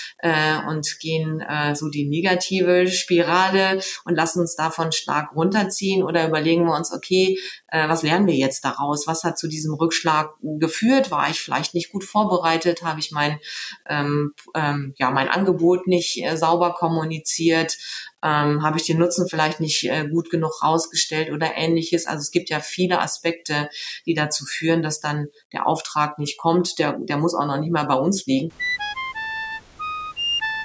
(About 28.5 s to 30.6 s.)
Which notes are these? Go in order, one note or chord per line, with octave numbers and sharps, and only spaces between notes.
B6
G#5
C6
A5
D#6
F7
A5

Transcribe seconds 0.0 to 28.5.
äh, und gehen äh, so die negative Spirale und lassen uns davon stark runterziehen oder überlegen wir uns, okay, äh, was lernen wir jetzt daraus? Was hat zu diesem Rückschlag geführt? War ich vielleicht nicht gut vorbereitet? Habe ich mein, ähm, ähm, ja, mein Angebot nicht äh, sauber kommuniziert? Ähm, habe ich den Nutzen vielleicht nicht äh, gut genug rausgestellt oder ähnliches. Also es gibt ja viele Aspekte, die dazu führen, dass dann der Auftrag nicht kommt. Der, der muss auch noch nicht mal bei uns liegen.